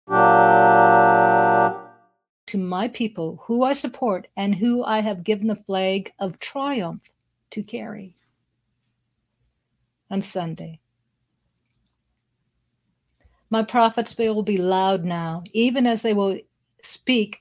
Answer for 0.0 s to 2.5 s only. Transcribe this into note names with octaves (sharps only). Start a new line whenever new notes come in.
A#2 F#3 D4 G4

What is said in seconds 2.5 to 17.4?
to my people who I support and who I have given the flag of triumph to carry. On Sunday, my prophets will be loud now, even as they will speak